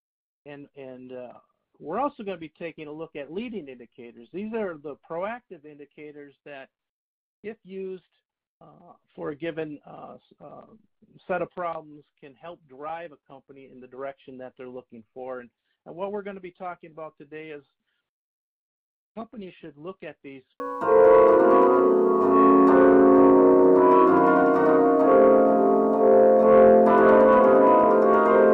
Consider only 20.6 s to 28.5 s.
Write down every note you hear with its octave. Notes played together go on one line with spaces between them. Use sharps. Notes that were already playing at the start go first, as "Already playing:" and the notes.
Already playing: C#4 B4 C#5
A2 F3 A3 A#4 C5
E4 F#4
F#2 C#3 F#3 A3 D4 E4
A#3 C4
B3 C#4
B3 C#4
F#2 C#3 F#3 A3
F#2 C#3 F#3 A3
F#2 C#3 F#3 A3 C4 D4
F#2 D#3 F#3
F#2 D#3 F#3
D4 E4
E4 F#4
F#2 D#3 F#3 F4
F#4
F4
F#4
F4
F#2 D#3 F#3 F#4
D#4 F4
C3 F3 A3 C#4 D#4
C3 F3 A3
C3 F3 A3
C3 F3 A3
C3 F3 A3 D4 E4
C#4 D#4
C4 D4
B3 C#4
C3 F3 A3 B3 C#4
C#4 D#4
D4 E4
D#4 F4
C3 F3 A3
F4 G4
F#4 G#4
G#4 A#4
C3 F3 A3 A#4 C5